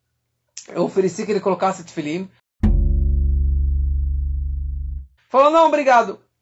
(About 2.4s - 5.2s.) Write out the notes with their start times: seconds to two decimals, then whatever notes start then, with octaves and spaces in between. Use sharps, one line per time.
2.63 F1 C#2